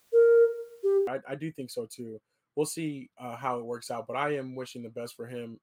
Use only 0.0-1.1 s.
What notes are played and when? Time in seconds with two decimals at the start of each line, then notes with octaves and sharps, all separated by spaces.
0.13 A#4
0.83 G4